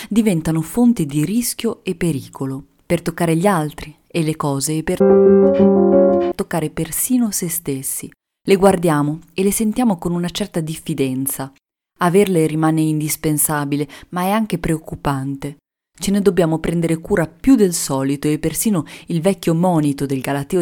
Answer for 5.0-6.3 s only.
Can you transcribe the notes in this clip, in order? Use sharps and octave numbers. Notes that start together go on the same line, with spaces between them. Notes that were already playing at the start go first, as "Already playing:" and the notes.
Already playing: G3 C5
G4
G3
C#4
G3
F4
C#4
F4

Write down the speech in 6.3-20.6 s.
toccare persino se stessi. Le guardiamo e le sentiamo con una certa diffidenza. Averle rimane indispensabile, ma è anche preoccupante. Ce ne dobbiamo prendere cura più del solito e persino il vecchio monito del Galateo